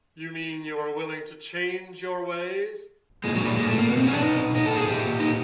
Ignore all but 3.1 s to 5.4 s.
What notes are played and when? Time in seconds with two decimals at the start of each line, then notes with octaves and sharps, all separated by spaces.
3.24 A#2 G#3
3.35 F#3
3.40 A#2
3.46 G3
3.56 A#2 G#3
3.67 A3
3.73 A#2 A#3
3.89 B2 B3
3.97 C4
4.05 B2 C#4
4.13 D4
4.21 B2 D#4
4.38 B2
4.54 A#2 D#4
4.66 A#2 A4
4.76 G#4
4.87 A#2 G4
5.04 A#2
5.20 A#2 D#4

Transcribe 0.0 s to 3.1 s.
You mean you are willing to change your ways?